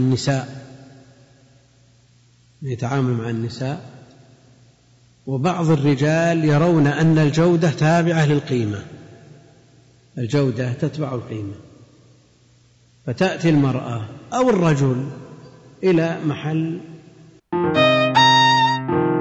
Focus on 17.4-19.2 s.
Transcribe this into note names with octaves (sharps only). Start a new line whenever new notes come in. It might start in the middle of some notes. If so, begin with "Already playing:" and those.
F3
D#3
C3 D#5
C3 A#5
F3
D#3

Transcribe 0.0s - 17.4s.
النساء من يتعامل مع النساء. وبعض الرجال يرون أن الجودة تابعة للقيمة الجودة تتبع القيمة. فتأتي المرأة أو الرجل إلى محل